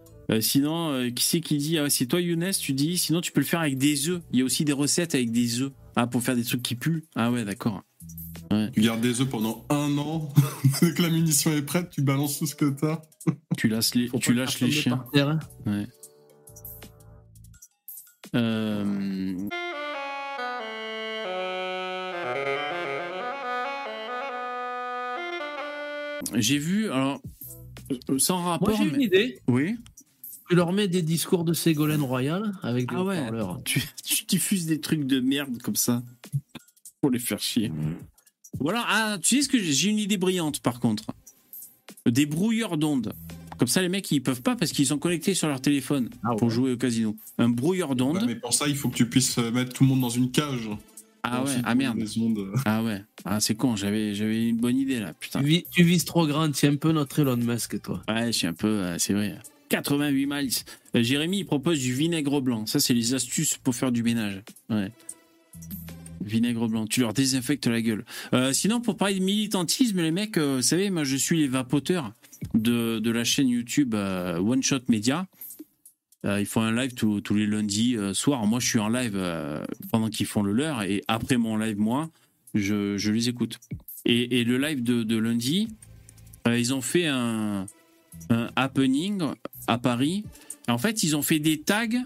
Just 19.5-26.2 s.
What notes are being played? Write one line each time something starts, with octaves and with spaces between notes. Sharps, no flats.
F4
D4
C#4
B3
A3
F#3
F3
B2
C#3
C#3
D3
F3
C#3
F3
F#3
B3
C#4
B3
C#4
A3
B3
C#4
B3
F4
F4
D4
C#4
D4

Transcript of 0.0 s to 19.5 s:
Euh, sinon, euh, qui c'est qui dit ah, C'est toi, Younes, tu dis. Sinon, tu peux le faire avec des œufs. Il y a aussi des recettes avec des œufs. Ah, pour faire des trucs qui puent. Ah ouais, d'accord. Ouais. Tu gardes des œufs pendant un an. Dès que la munition est prête, tu balances tout ce que t'as. Tu lâches les, tu lâches les chiens. hein. Ouais. Euh,